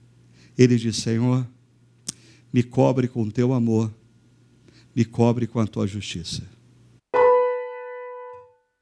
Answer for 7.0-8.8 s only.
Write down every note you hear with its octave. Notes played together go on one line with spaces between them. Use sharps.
B4 A5 B5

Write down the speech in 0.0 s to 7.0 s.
Ele diz: Senhor, me cobre com o teu amor, me cobre com a tua justiça.